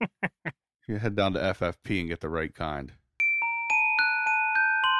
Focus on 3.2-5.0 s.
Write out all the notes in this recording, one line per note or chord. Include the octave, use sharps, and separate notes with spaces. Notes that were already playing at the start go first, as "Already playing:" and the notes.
Already playing: D7
A#5
A5 D#7
F#6
A5 D#7
G6
C6 F#7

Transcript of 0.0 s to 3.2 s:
You head down to FFP and get the right kind.